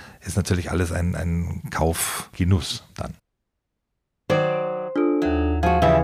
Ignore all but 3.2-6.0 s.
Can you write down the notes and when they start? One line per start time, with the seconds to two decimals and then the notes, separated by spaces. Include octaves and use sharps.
4.30 D#3 F#3 C5 D5
4.96 D4 F4 A4
5.22 D#2 F#3 E5
5.63 F3 F#4 G#4 F5
5.82 C#3 E3 F3 G3 E5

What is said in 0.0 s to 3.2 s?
ist natürlich alles ein, ein Kaufgenuss dann.